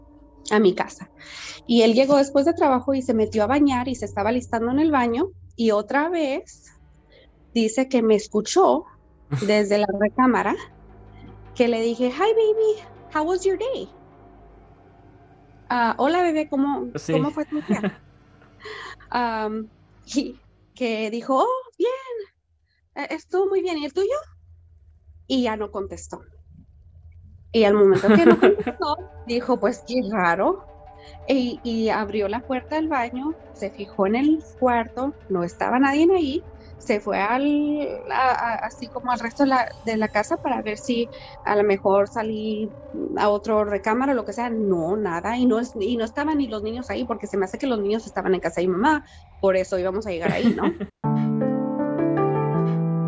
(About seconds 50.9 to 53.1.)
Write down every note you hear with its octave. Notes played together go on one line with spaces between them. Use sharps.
D3 A3
C4
D4
E4
G4
A4
E3 G4